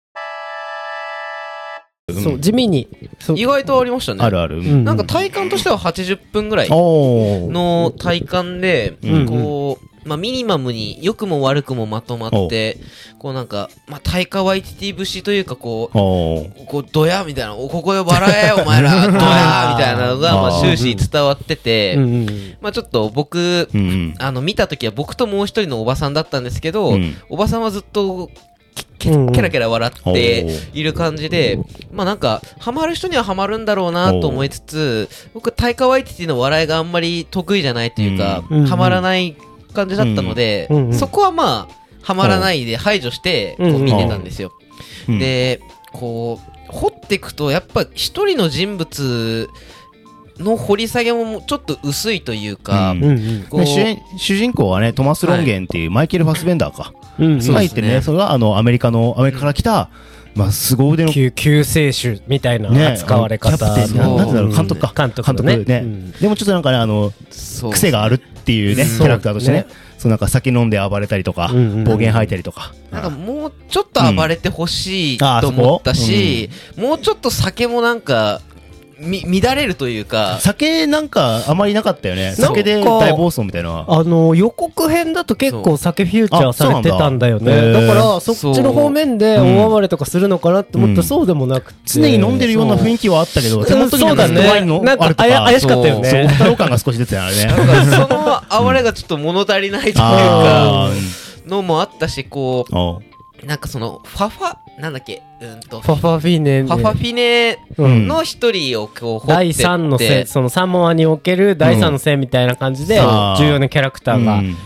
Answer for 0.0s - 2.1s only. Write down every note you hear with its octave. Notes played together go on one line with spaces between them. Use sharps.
D5 E5 G#5 A5 B5